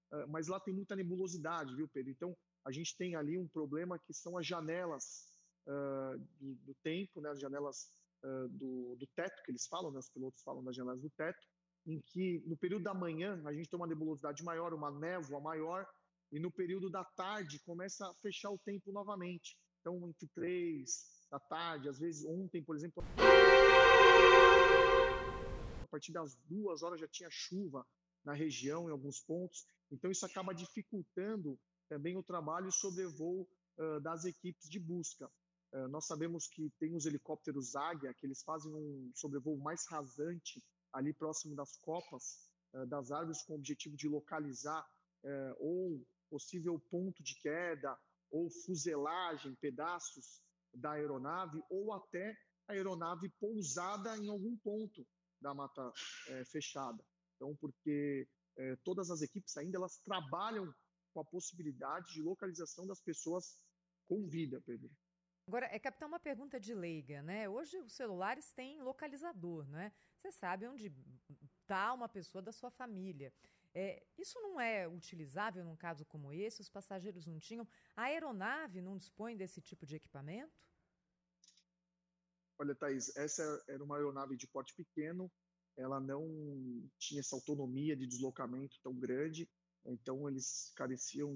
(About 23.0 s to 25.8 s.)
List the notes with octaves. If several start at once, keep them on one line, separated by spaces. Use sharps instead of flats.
F#4 G4 A#4 C5